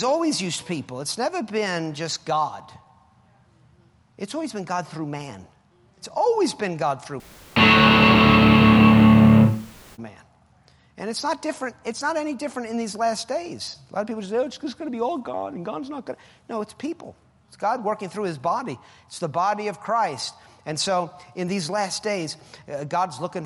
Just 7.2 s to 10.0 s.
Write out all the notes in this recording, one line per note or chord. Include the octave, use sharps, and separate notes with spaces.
A2 F#3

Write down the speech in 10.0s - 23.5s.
man. And it's not different. It's not any different in these last days. A lot of people say, oh, it's just going to be all God, and God's not going to. No, it's people. It's God working through his body. It's the body of Christ. And so in these last days, uh, God's looking